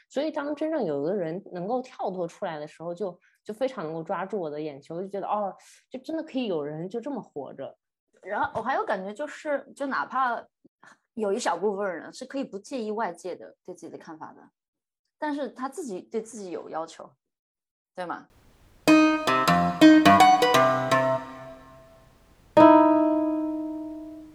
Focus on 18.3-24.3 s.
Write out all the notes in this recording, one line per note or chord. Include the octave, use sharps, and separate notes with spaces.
D#4
C3
F2
D#4
G2
F#5
B4
C3
C3
D#4 E4